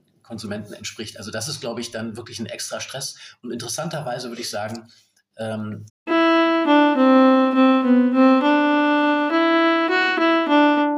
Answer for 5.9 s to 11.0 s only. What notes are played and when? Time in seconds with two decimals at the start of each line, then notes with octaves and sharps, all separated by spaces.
6.08 E4
6.67 D4
6.96 C4
7.54 C4
7.84 B3
8.14 C4
8.42 D4
9.31 E4
9.90 F#4
10.19 E4
10.48 D4